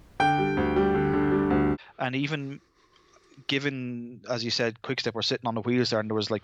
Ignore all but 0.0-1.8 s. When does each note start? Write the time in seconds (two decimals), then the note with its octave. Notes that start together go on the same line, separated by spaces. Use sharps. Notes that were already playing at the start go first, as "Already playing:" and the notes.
0.20 D3 G5
0.38 G3
0.57 D2
0.76 G3
0.95 D3
1.13 D3
1.32 G3
1.50 D2